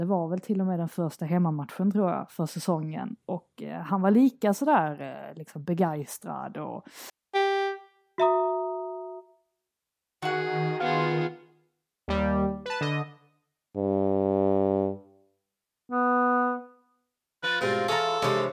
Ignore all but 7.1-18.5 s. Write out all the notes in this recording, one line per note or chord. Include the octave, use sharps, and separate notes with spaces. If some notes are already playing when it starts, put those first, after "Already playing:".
G4
F#4 E5 A#5 D#6
D#3 F#4 G#4 F#5
B3 F4 G#4
D#2 G3
B4 A5
D3 D#5
G2
B3
F3 F4 B4
G#2 B2 G3 C4 F4 A#4
E3 F4 G#4 A4 C#5 A#5
C3 E3 F3 G#3 D4 D#4 C#5